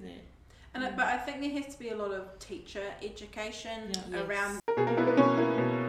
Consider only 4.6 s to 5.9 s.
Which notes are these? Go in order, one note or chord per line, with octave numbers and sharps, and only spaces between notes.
A#4
B2 G#4
A#3 A#4
A#3 B3 E4 B4
B3 B4
B2 C#4 C#5
A#3 E4
B2